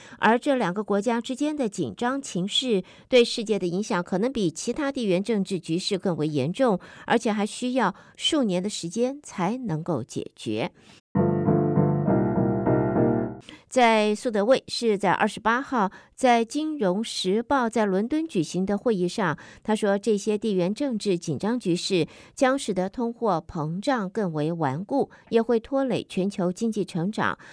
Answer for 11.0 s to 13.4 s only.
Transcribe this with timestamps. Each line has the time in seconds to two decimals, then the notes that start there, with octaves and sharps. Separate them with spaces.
11.15 G2 D3 F3 A3
11.45 G2 D3 F3 A3
11.75 G2 D3 F3 A3
12.06 C2 A#2 G3 A#3 D#4
12.35 C2 A#2 G3 A#3 D#4
12.66 C2 A#2 G3 A#3 D#4
12.95 C2 A#2 G3 A#3 D#4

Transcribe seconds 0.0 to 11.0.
而这两个国家之间的紧张情势对世界的影响可能比其他地缘政治局势更为严重，而且还需要数年的时间才能够解决。